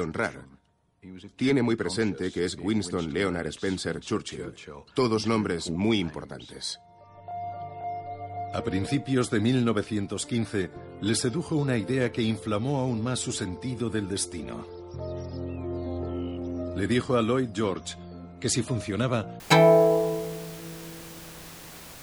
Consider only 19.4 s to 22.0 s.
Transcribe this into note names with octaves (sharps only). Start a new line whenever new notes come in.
E3 E4 A4 G5